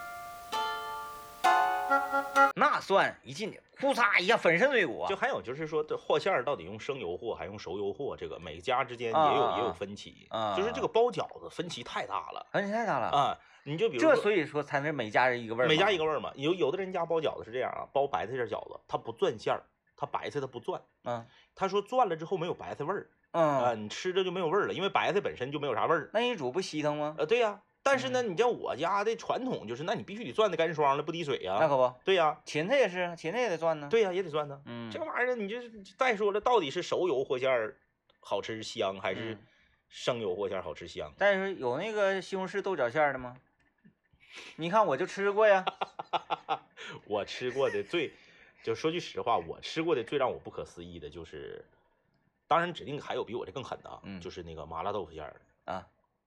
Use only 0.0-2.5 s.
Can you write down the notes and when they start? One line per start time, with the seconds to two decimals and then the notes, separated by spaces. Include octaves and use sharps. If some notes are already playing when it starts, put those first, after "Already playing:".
Already playing: D5 F5
0.52 A4 D5 F5
1.44 F4 G#4 C#5 F#5 A5
1.90 C#4
2.13 C#4
2.35 C#4 G#4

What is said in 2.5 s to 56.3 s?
那蒜一进去，呼嚓一下粉身碎骨啊就！还有就是说，这和馅儿到底用生油和还用熟油和，这个每家之间也有、啊啊啊也有分歧。啊就是这个包饺子分歧太大了分歧太大了，啊！你就比如说，这所以说才能每家人一个味儿，每家一个味儿嘛。有有的人家包饺子是这样啊，包白菜馅饺子，他不攥馅儿，他白菜他不攥，嗯他说攥了之后没有白菜味儿啊，嗯，你吃着就没有味儿了，因为白菜本身就没有啥味儿。那一煮不稀腾吗？呃，对呀、但是呢，嗯你像我家的传统就是，那你必须得攥的干霜了，不滴水呀、那可不，对呀、芹菜也是，芹菜也得攥呢。，对呀、也得攥呢。嗯，这玩意儿你就是再说了，到底是熟油和馅儿好吃香，还是嗯生油和馅儿好吃香？但是有那个西红柿豆角馅儿的吗？你看我就吃过呀。我吃过的最，就说句实话，我吃过的最让我不可思议的就是，当然指定还有比我这更狠的啊，嗯就是那个麻辣豆腐馅儿的，啊，